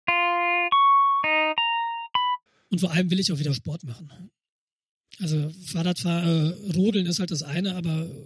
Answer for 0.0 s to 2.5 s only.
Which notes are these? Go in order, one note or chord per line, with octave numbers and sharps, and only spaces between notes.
F4
C#6
D#4
A#5
B5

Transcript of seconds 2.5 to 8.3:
Und vor allem will ich auch wieder Sport machen. Also Fahrradfahren, äh, Rodeln ist halt das eine, aber